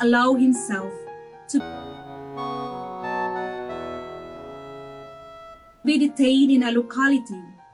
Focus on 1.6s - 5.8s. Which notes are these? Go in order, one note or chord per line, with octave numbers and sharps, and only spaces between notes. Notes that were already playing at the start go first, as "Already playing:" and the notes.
Already playing: E2 F#5
C#3
C#3
B3 C#6
F#3
B2 A5
B2 F#5
E2 E5
E2
C#3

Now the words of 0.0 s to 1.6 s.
allow himself to